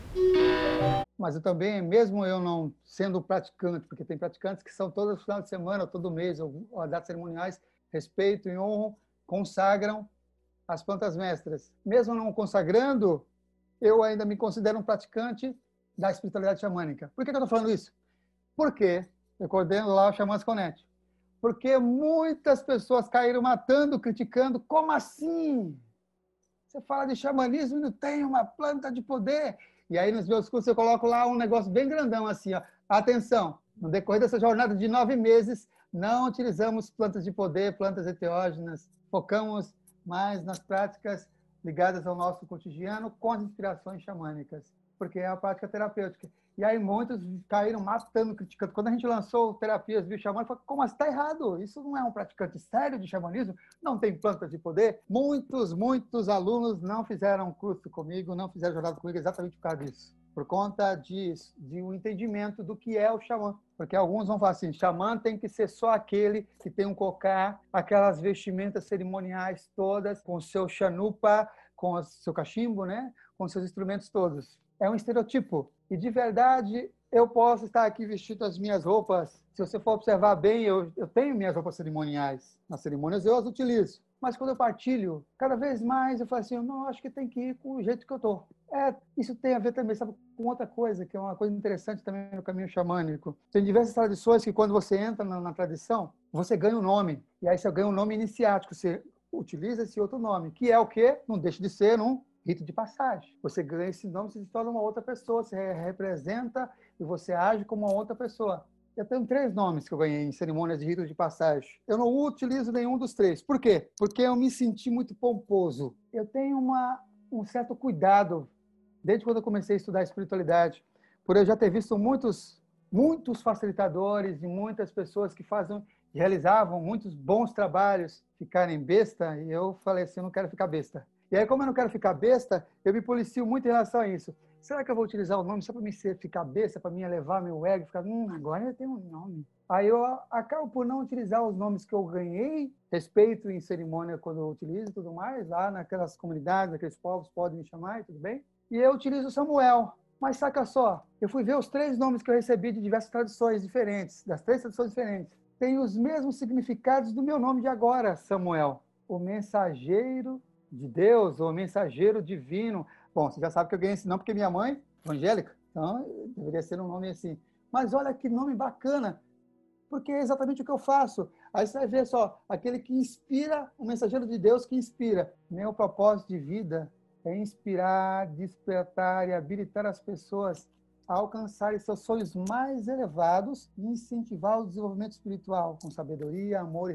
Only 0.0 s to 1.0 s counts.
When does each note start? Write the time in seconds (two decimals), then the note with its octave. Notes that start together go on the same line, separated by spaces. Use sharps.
0.15 F#4
0.35 D#4 B4
0.63 D5
0.80 C3 G5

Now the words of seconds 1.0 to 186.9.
Mas eu também, mesmo eu não sendo praticante, porque tem praticantes que são todos os finais de semana, todo mês, ou, ou datas cerimoniais, respeito e honro, consagram as plantas mestras. Mesmo não consagrando, eu ainda me considero um praticante da espiritualidade xamânica. Por que, eu estou falando isso? Porque eu coordeno lá o Xamãs Connect. Porque muitas pessoas caíram matando, criticando. Como assim? Você fala de xamanismo e não tem uma planta de poder. E aí nos meus cursos eu coloco lá um negócio bem grandão assim, ó. Atenção, no decorrer dessa jornada de nove meses, não utilizamos plantas de poder, plantas eteógenas. Focamos mais nas práticas ligadas ao nosso cotidiano com as inspirações xamânicas, porque é a prática terapêutica. E aí muitos caíram matando, criticando. Quando a gente lançou terapias bioxamânicas, falou, como assim? Está errado. Isso não é um praticante sério de xamanismo? Não tem plantas de poder? Muitos, muitos alunos não fizeram curso comigo, não fizeram jornada comigo exatamente por causa disso. Por conta de, de um entendimento do que é o xamã. Porque alguns vão falar assim, xamã tem que ser só aquele que tem um cocar, aquelas vestimentas cerimoniais todas, com seu chanupa, com o seu cachimbo, né? com seus instrumentos todos. É um estereotipo. E de verdade, eu posso estar aqui vestido as minhas roupas. Se você for observar bem, eu, eu tenho minhas roupas cerimoniais. Nas cerimônias eu as utilizo. Mas quando eu partilho, cada vez mais eu falo assim, não acho que tem que ir com o jeito que eu tô. É, isso tem a ver também, sabe, com outra coisa, que é uma coisa interessante também no caminho xamânico. Tem diversas tradições que quando você entra na, na tradição, você ganha um nome. E aí você ganha um nome iniciático, você utiliza esse outro nome, que é o quê? Não deixa de ser um rito de passagem. Você ganha esse nome, você se torna uma outra pessoa, você representa e você age como uma outra pessoa. Eu tenho três nomes que eu ganhei em cerimônias de rito de passagem. Eu não utilizo nenhum dos três. Por quê? Porque eu me senti muito pomposo. Eu tenho uma, um certo cuidado, desde quando eu comecei a estudar espiritualidade, por eu já ter visto muitos, muitos facilitadores e muitas pessoas que fazem, realizavam muitos bons trabalhos ficarem besta, e eu falei assim, eu não quero ficar besta. E aí, como eu não quero ficar besta, eu me policio muito em relação a isso. Será que eu vou utilizar o nome só para me ficar besta, para me elevar meu ego, ficar, hum, agora eu tenho um nome. Aí eu acabo por não utilizar os nomes que eu ganhei, respeito em cerimônia quando eu utilizo e tudo mais, lá naquelas comunidades, naqueles povos podem me chamar e tudo bem. E eu utilizo Samuel. Mas saca só, eu fui ver os três nomes que eu recebi de diversas tradições diferentes, das três tradições diferentes. Tem os mesmos significados do meu nome de agora, Samuel. O mensageiro de Deus, ou mensageiro divino. Bom, você já sabe que eu ganhei esse nome porque minha mãe, evangélica, então deveria ser um nome assim. Mas olha que nome bacana, porque é exatamente o que eu faço. Aí você vai ver só, aquele que inspira, o mensageiro de Deus que inspira. Meu propósito de vida é inspirar, despertar e habilitar as pessoas a alcançarem seus sonhos mais elevados e incentivar o desenvolvimento espiritual com sabedoria, amor e